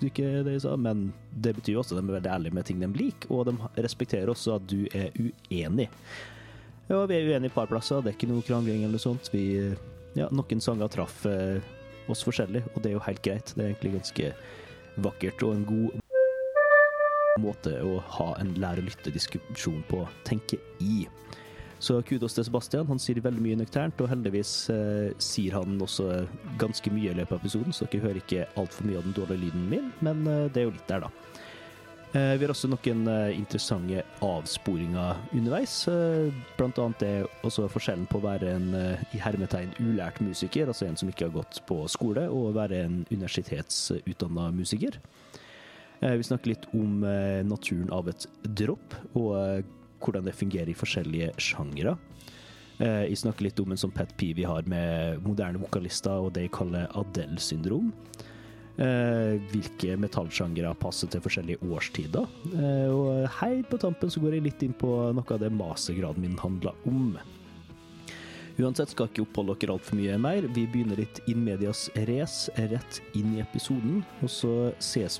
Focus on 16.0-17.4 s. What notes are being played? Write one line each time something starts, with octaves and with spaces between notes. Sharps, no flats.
C5
D5
D5
D5